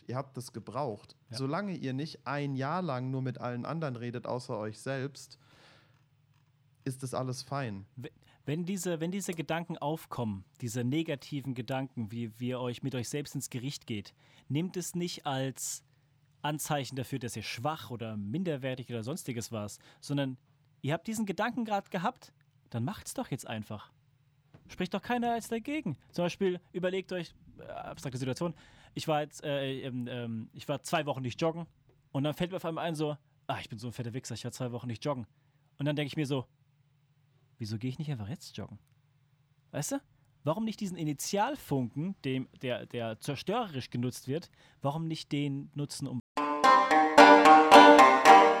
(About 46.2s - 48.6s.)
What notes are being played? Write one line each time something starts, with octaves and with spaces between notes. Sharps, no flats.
D3
G3 C4
D#3
G3 A#3 D4
D#3
G3 A#3 D4
C3
D#3 G3 A#3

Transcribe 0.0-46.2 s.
Ihr habt das gebraucht. Ja. Solange ihr nicht ein Jahr lang nur mit allen anderen redet, außer euch selbst, ist das alles fein. Wenn diese, wenn diese Gedanken aufkommen, diese negativen Gedanken, wie, wie ihr euch mit euch selbst ins Gericht geht, nehmt es nicht als Anzeichen dafür, dass ihr schwach oder minderwertig oder sonstiges warst, sondern ihr habt diesen Gedanken gerade gehabt, dann macht's doch jetzt einfach. Spricht doch keiner als dagegen. Zum Beispiel überlegt euch, äh, abstrakte Situation, ich war jetzt, äh, ähm, ähm, ich war zwei Wochen nicht joggen und dann fällt mir auf einmal ein so, ah, ich bin so ein fetter Wichser, ich war zwei Wochen nicht joggen. Und dann denke ich mir so, wieso gehe ich nicht einfach jetzt joggen? Weißt du? Warum nicht diesen Initialfunken, dem, der, der zerstörerisch genutzt wird, warum nicht den nutzen, um